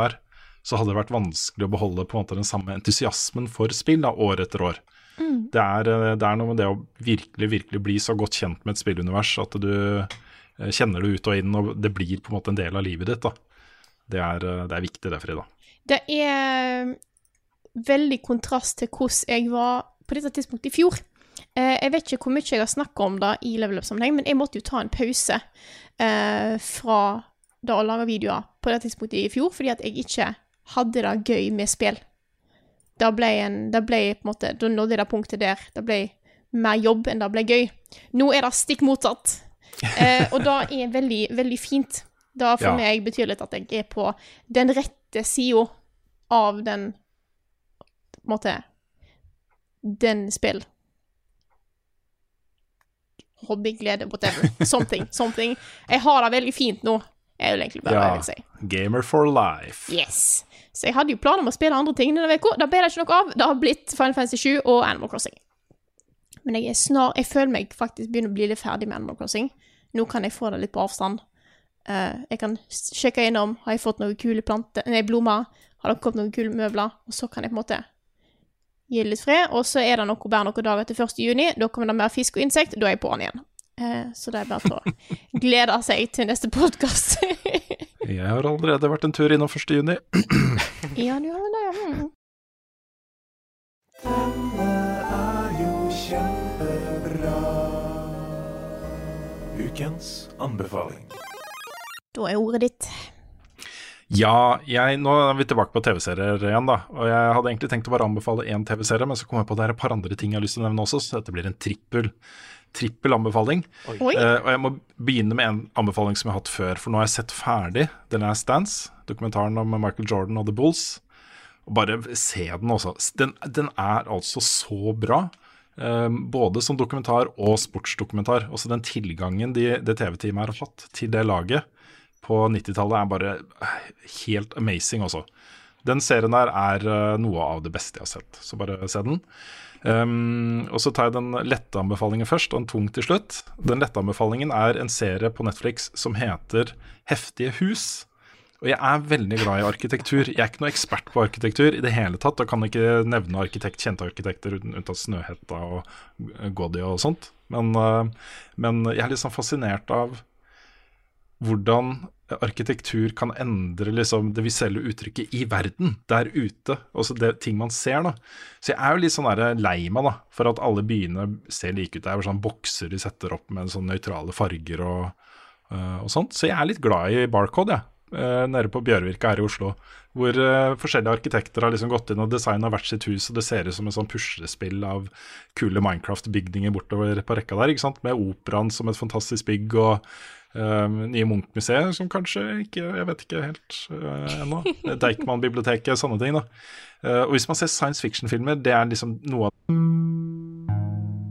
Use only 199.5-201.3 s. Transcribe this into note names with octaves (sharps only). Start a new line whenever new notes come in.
E3
G#2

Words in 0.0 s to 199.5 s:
der, så hadde det vært vanskelig å beholde på en måte den samme entusiasmen for spill da, år etter år. Det, er, eh, det er noe med det å virkelig, virkelig bli så godt kjent med et spillunivers at du eh, kjenner det ut og inn, og det blir på en måte en del av livet ditt. da. Det er, eh, det er viktig det, Frida. Det er veldig kontrast til hvordan jeg var på dette tidspunktet i fjor. Eh, jeg vet ikke hvor mye jeg har snakka om det i level up-sammenheng, men jeg måtte jo ta en pause eh, fra da å lage videoer på det tidspunktet i fjor, fordi at jeg ikke hadde det gøy med spill. Da ble, en, da ble på en måte Da nådde jeg det punktet der det ble mer jobb enn det ble gøy. Nå er det stikk motsatt. Eh, og det er veldig, veldig fint. Det for Ja. meg betyr litt at jeg er på den rette sida av den På en måte Den spill. Hobby, glede, whatever. Something. something. Jeg har det veldig fint nå, er jo egentlig bare hva jeg vil si. Gamer for life. Yes. Så jeg hadde jo planer om å spille andre ting denne uka. Da ble det ikke noe av. Det har blitt Final Fantasy 7 og Animal Crossing. Men jeg er snar Jeg føler meg faktisk begynner å bli litt ferdig med Animal Crossing. Nå kan jeg få det litt på avstand. Uh, jeg kan sjekke innom. Har jeg fått noen kule planter Nei, blomster? Har det kommet noen kule møbler? Og så kan jeg på en måte gi det litt fred. Og så er det noe bare noen dager til 1. juni. Da kommer det mer fisk og insekt. Da er jeg på'n igjen. Eh, så det er bare til å glede seg til neste podkast. Jeg har allerede vært en tur innom 1. juni. ja, du har det, ja. Mm. Denne er jo kjempebra. Ukens anbefaling. Da er ordet ditt. Ja, jeg, nå er vi tilbake på TV-serier igjen, da. Og jeg hadde egentlig tenkt å bare anbefale én TV-serie, men så kom jeg på at det er et par andre ting jeg har lyst til å nevne også, så dette blir en trippel, trippel anbefaling. Oi. Uh, og jeg må begynne med en anbefaling som jeg har hatt før, for nå har jeg sett ferdig The Last Dance, dokumentaren om Michael Jordan og The Bulls. Og bare se den også. Den, den er altså så bra. Um, både som dokumentar og sportsdokumentar. Også den tilgangen de, det TV-teamet har hatt til det laget på 90-tallet er bare eh, helt amazing også. Den serien der er eh, noe av det beste jeg har sett, så bare se den. Um, og så tar jeg den lette anbefalingen først, og en tung til slutt. Den lette anbefalingen er en serie på Netflix som heter Heftige hus. Og jeg er veldig glad i arkitektur. Jeg er ikke noe ekspert på arkitektur i det hele tatt. Og kan ikke nevne arkitekt, kjente arkitekter uten, unntatt Snøhetta og Goddy og sånt. Men, uh, men jeg er litt sånn fascinert av hvordan arkitektur kan endre liksom, det visuelle uttrykket i verden, der ute. Også det ting man ser, da. Så jeg er jo litt sånn der lei meg da, for at alle byene ser like ut. Det er jo sånn bokser de setter opp med sånn nøytrale farger og, uh, og sånt. Så jeg er litt glad i Barcode, jeg. Uh, nede på Bjørvika her i Oslo. Hvor uh, forskjellige arkitekter har liksom gått inn og designa hvert sitt hus, og det ser ut som et sånn puslespill av kule Minecraft-bygninger bortover på rekka der. ikke sant? Med operaen som et fantastisk bygg, og Um, nye Munch-museet, som kanskje ikke Jeg vet ikke helt uh, ennå. Deichman-biblioteket, sånne ting. da. Uh, og Hvis man ser science fiction-filmer, det er liksom noe